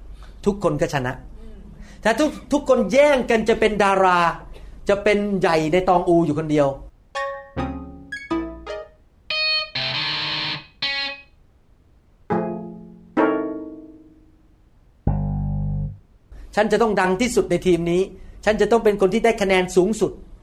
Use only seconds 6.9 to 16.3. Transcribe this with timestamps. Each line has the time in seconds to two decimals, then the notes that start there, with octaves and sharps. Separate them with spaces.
7.15 C#5 G#5 C#6 G6 A6 A#6
7.56 D2 C#3 F3 C4 C#4 D#6
8.12 G#6 C#7
8.30 A#1 E4 D#6 A6
8.67 G#4 A#4 D5 D#5
9.31 D#5
9.76 C3 A3
9.94 D3 D#3
10.83 C#4
12.30 F3 A3 G#4
13.17 C4 D#4 E4 A4 A#4 C#5
15.07 G1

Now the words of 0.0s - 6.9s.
ทุกคนก็ชนะแต่ทุกทุกคนแย่งกันจะเป็นดาราจะเป็นใหญ่ในตองอูอยู่คนเดียว